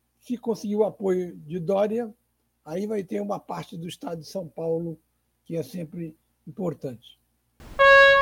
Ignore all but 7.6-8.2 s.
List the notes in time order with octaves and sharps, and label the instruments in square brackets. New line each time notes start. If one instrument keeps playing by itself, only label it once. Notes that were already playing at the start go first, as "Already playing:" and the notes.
[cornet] C#5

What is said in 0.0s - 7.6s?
se conseguir o apoio de Dória, aí vai ter uma parte do estado de São Paulo que é sempre importante.